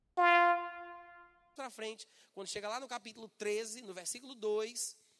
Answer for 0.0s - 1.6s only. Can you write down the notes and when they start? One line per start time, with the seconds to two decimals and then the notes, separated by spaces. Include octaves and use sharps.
0.18 F4